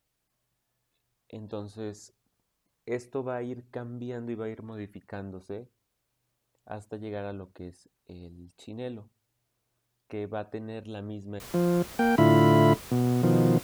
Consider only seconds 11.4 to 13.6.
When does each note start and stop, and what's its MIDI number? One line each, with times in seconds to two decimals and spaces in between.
11.54 11.82 53
11.99 12.15 58
11.99 12.15 79
12.18 12.73 45
12.18 12.73 50
12.18 12.73 64
12.18 12.73 65
12.18 12.73 83
12.91 13.23 47
13.23 13.58 47
13.23 13.58 51
13.23 13.58 53